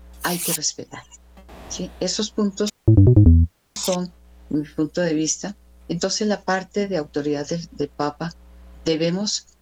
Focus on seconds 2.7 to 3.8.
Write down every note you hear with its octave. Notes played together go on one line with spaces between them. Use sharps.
A2
G2
B2
G#2
E2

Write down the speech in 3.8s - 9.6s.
son mi punto de vista. Entonces la parte de autoridad del, Papa debemos